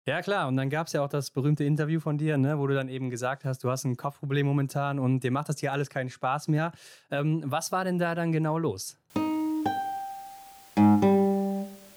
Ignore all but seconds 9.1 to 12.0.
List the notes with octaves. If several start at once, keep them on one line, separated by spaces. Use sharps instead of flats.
D#4
G5
G#2
G3